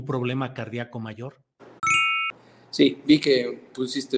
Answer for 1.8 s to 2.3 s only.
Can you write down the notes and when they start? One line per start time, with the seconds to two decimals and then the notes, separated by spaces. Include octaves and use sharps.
1.83 E6
1.87 C#7
1.90 D#7
1.94 F7